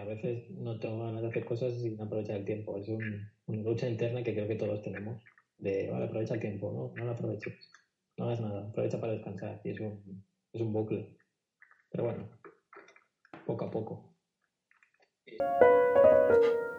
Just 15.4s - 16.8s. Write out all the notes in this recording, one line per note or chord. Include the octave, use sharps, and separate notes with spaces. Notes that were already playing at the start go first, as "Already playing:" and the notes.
Already playing: C#5 F5
B4
C#5
D#5
C#5
A#4